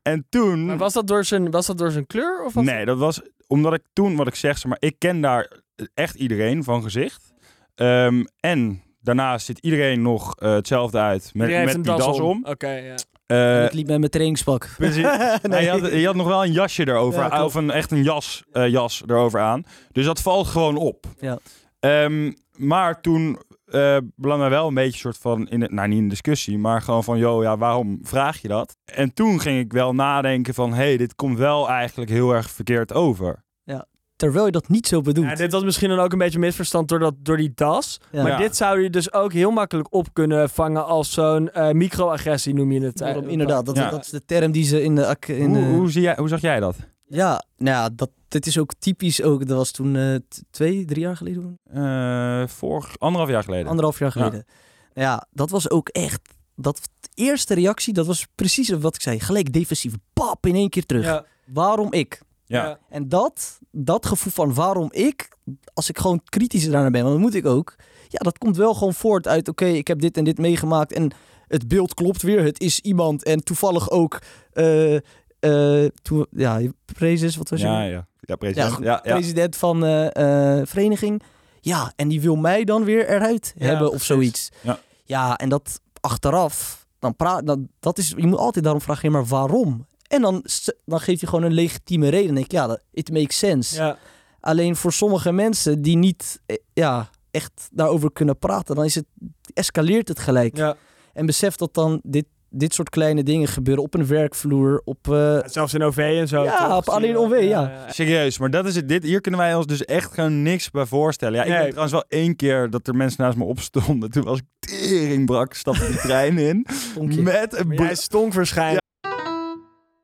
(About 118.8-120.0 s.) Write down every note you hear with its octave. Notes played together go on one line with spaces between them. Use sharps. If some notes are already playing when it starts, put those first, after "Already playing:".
G4
B4
D#4
E4